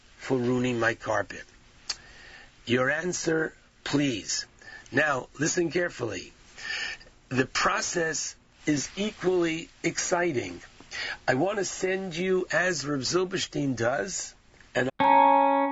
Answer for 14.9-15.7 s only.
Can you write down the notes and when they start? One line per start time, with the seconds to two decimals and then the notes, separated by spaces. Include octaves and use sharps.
15.00 C#4 A5 A#5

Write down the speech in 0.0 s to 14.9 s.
for ruining my carpet? Your answer, please. Now, listen carefully. The process is equally exciting. I want to send you, as Reb Zilberstein does, and